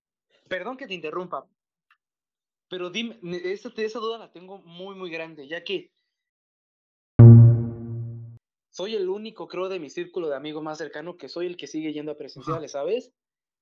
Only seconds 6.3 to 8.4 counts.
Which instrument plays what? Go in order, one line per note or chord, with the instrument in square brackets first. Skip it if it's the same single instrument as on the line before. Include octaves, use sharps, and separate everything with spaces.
[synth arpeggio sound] A#2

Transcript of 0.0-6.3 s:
Perdón que te interrumpa, pero dime, esa, esa duda la tengo muy, muy grande, ya que